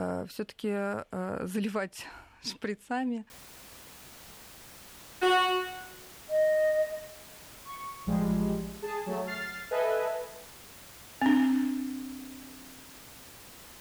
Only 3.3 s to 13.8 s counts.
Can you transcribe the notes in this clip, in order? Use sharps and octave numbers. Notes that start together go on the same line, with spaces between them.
F#4
D#5
C#6
A1 F3 G3 G#3
G#4 A5
F#3 A3
F6 A6 C7
A4 B4 D#5 E5 G#5
C4 D4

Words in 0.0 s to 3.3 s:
Все-таки заливать шприцами